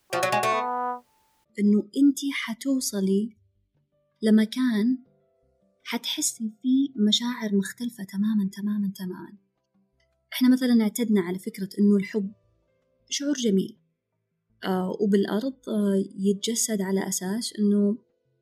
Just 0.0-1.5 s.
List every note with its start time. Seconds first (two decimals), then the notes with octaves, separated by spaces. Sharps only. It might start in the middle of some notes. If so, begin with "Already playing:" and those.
0.12 F3 F#4
0.23 F#3
0.32 G#3
0.43 A3
0.53 B3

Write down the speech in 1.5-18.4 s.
أنه أنت حتوصلي لمكان حتحسي فيه مشاعر مختلفة تماما تماما تماما. إحنا مثلا اعتدنا على فكرة إنه الحب شعور جميل. آه وبالأرض آه يتجسد على أساس إنه